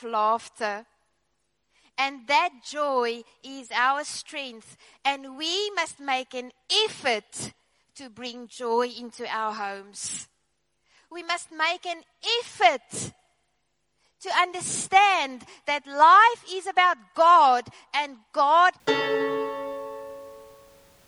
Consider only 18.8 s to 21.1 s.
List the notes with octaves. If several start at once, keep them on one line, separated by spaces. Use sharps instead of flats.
C#4 A4 C#5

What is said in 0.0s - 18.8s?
laughter. And that joy is our strength. And we must make an effort to bring joy into our homes. We must make an effort to understand that life is about God and God